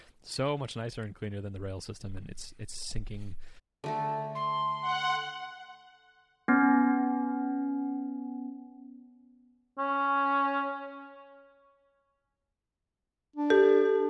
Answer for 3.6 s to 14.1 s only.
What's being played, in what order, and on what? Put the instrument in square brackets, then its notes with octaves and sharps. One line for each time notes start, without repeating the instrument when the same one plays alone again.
[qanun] D3 A3 A4
[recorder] C6
[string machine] F#5
[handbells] B3 C#4
[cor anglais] C#4
[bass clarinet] D4
[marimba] G4 [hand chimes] A4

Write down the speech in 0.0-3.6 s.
so much nicer and cleaner than the Rails system, and it's it's syncing